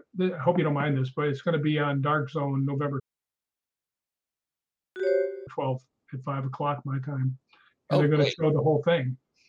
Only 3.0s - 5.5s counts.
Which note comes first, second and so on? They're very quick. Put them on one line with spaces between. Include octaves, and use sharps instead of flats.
F#4 G4 C#5 C5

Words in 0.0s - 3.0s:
I hope you don't mind this, but it's going to be on Dark Zone November